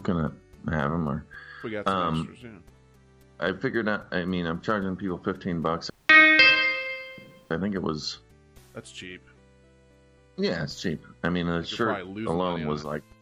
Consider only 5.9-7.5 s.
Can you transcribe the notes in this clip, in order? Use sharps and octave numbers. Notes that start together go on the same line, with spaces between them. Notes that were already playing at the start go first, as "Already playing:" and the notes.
D#4
C5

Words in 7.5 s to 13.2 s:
I think it was. That's cheap. Yeah, it's cheap. I mean, the shirt alone was like